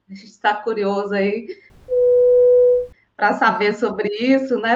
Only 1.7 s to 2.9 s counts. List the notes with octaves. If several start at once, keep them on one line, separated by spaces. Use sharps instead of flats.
B4